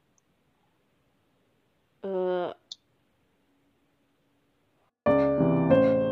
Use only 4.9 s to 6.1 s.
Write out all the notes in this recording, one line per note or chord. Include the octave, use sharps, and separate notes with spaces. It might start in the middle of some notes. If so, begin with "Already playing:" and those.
C#2 D5
C3 E3
A1 C5